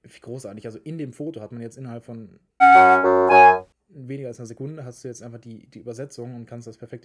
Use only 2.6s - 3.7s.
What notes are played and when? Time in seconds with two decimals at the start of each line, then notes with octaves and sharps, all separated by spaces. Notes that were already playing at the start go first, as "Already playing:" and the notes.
Already playing: C#4 F#5
2.75 F#2
3.03 F#2
3.30 F#2 G#5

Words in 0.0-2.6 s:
wie großartig. Also in dem Foto hat man jetzt innerhalb von